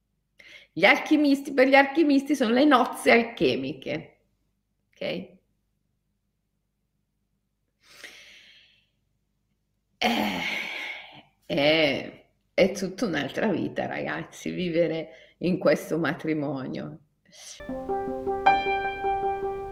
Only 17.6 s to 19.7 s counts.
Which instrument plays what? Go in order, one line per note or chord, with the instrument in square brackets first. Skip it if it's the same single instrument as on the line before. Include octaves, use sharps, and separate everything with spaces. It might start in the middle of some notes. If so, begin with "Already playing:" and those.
Already playing: [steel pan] D5
C4
G4
C4
G4
[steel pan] D5 [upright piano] G5
[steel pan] G4
G5
G4
G4
G4